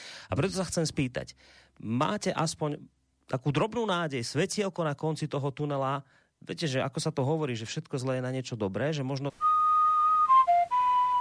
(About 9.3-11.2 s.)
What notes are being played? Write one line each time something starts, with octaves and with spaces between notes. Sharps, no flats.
D#6
C6
F5
B5